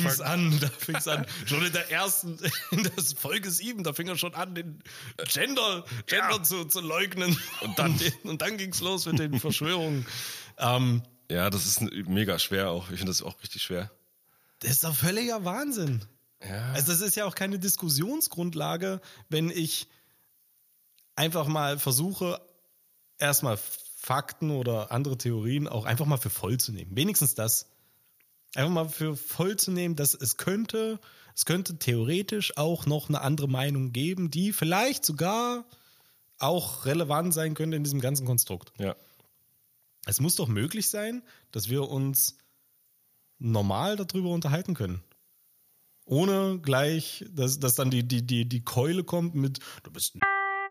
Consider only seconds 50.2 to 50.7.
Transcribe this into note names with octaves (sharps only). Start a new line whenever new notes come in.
G4